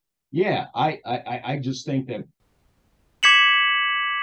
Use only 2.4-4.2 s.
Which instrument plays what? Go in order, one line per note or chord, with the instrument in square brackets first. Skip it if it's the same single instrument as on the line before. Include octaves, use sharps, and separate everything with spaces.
[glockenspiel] D6 G#6 B6 C#7 E7 F#7